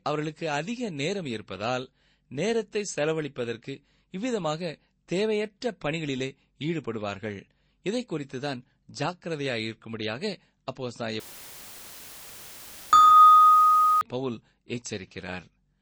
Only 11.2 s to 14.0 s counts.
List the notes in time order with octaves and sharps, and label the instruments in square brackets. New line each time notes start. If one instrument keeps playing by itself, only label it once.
[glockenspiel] D#6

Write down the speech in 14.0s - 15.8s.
பவுல் எச்சரிக்கிறார்.